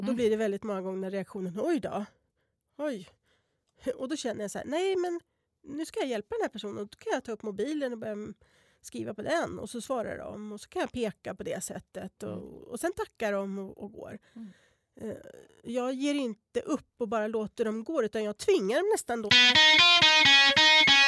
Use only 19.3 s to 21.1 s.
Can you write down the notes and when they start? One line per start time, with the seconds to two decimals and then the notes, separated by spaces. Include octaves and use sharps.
19.32 B3
19.56 D#4
19.79 F4
20.02 D#4
20.26 C#4
20.57 D#4
20.88 C#4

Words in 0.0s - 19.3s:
Och då mm. blir det väldigt många gånger reaktionen, oj då, oj. Och då känner jag så här, nej men nu ska jag hjälpa den här personen. Och då kan jag ta upp mobilen och börja skriva på den och så svarar de och så kan jag peka på det sättet och, mm. och sen tackar de och, och går. Mm. Uh, jag ger inte upp och bara låter dem gå utan jag tvingar dem nästan då